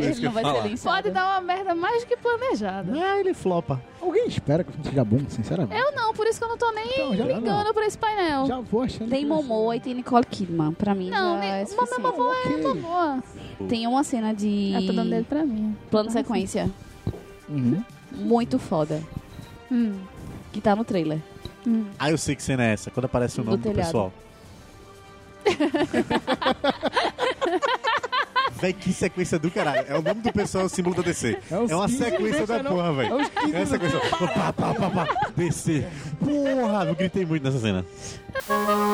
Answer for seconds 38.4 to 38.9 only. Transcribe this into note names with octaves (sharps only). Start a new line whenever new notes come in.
G#3 C#5
G#3 D#5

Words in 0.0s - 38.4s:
Ele não vai ia ser falar. licenciado. Pode dar uma merda mais do que planejada. Ah, ele flopa. Alguém espera que o filme seja bom, sinceramente? Eu não, por isso que eu não tô nem Então, ligando pra esse painel. Já vou achando Tem Momoa e tem Nicole Kidman. Pra mim Não, já nem, é. Momoa é. Momoa. Tem uma cena de Ela tá dando dedo pra mim. plano sequência Uhum. muito foda. Hum, Que tá no trailer. hum. Ah, eu sei que cena é essa. Quando aparece o Do nome do, telhado. pessoal. Véi, que sequência do caralho. É o nome do pessoal, é o símbolo da DC. É É uma 15 sequência da não? porra, É velho. 15 É a sequência. Pá, pá, pá, pá. DC. Porra, eu gritei muito nessa cena.